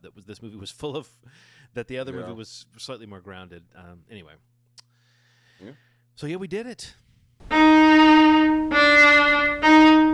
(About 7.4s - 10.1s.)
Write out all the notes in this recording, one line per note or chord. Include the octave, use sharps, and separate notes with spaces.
D#4
D4
D#4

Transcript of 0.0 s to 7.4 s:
That was this movie was full of. That the other Yeah. movie was slightly more grounded. Um, anyway. Yeah. So yeah, we did it.